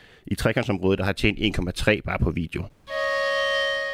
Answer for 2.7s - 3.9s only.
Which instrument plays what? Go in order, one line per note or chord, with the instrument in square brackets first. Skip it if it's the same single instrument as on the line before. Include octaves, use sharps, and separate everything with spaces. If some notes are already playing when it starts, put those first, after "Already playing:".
[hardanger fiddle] C#5 D#5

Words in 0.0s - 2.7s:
i trekantsområdet, der har tjent 1,3 bare på video.